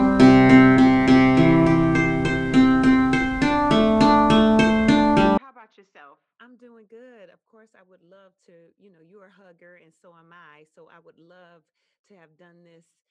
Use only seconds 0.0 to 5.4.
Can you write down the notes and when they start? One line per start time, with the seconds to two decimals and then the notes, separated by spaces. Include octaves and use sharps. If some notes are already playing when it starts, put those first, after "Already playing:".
Already playing: G3 C4
0.20 C3
0.49 C4
0.78 C3
1.08 C3
1.37 E3
1.66 G4
1.95 C5
2.25 C5
2.54 C4
2.83 C4
3.13 C5
3.42 D4
3.71 A3
4.01 D4
4.30 A3
4.59 C5
4.88 D4
5.17 G3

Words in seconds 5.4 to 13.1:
How about yourself? I'm doing good. Of course, I would love to, you know, you're a hugger and so am I. So I would love to have done this